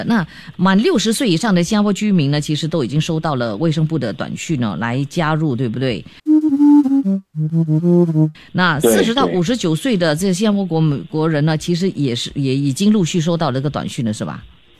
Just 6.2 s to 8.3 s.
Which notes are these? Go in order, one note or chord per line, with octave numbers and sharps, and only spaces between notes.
D#4
D#4
C#4
D4
C4
C#4
G3
D#3
E3
D#3
F3
E3
D#3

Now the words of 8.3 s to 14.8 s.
那对四十到对五十九岁的这个新加坡国国人呢，其实也是也已经陆续收到了这个短讯了，是吧？